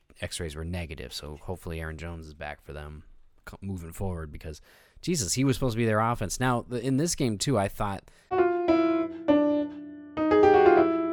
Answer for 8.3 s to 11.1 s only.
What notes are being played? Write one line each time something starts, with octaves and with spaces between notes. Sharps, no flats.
F#4
F4
E4
D4
D#4
G#4
G4
F#4
F4
E4